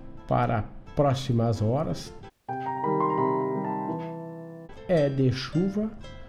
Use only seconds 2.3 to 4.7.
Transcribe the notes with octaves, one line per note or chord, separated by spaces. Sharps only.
C3 G5
A#5
A#5
D#3 G3 B5
C6
A#5
C3 B5
A#5
D#3 G3
A5
E3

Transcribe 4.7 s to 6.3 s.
é de chuva